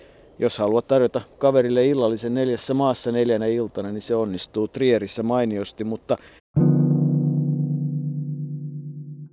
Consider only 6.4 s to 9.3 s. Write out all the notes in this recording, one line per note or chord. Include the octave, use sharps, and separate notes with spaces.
D3 D#3 F3 B3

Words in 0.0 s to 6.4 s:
jos haluat tarjota kaverille illallisen neljässä maassa neljänä iltana, niin se onnistuu Trierissä mainiosti, mutta